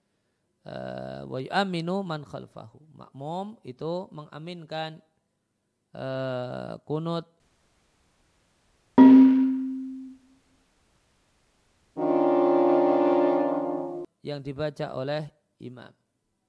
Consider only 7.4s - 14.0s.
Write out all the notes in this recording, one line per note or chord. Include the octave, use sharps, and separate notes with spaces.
C4
D#3 F3 C#4 D4 F4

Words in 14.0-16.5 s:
yang dibaca oleh imam.